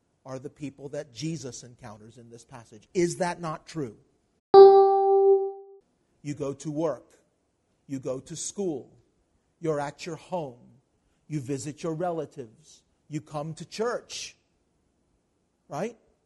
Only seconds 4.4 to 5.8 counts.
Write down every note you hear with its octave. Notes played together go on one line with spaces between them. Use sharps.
G4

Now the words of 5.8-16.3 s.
You go to work, you go to school, you're at your home, you visit your relatives, you come to church, right?